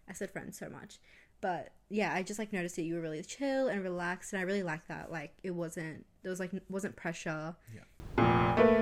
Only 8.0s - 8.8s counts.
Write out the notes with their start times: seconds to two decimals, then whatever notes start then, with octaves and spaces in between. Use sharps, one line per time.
8.18 F1 A#2
8.57 A3 A#3 B4